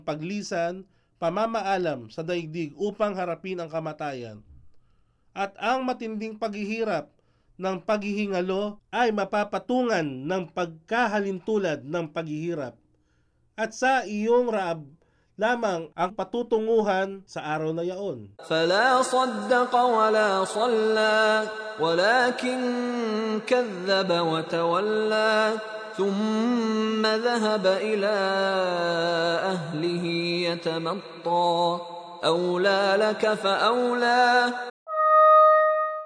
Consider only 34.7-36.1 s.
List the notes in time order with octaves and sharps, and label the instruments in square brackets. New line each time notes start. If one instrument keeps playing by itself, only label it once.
[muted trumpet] D#5